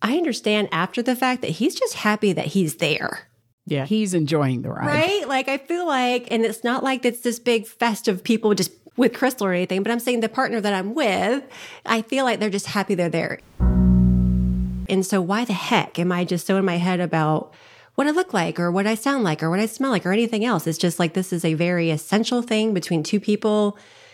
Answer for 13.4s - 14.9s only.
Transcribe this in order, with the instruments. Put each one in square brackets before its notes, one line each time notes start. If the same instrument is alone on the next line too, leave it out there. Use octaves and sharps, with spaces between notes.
[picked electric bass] B1 B2 F#3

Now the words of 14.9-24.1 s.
And so why the heck am I just so in my head about what I look like or what I sound like or what I smell like or anything else? It's just like this is a very essential thing between two people.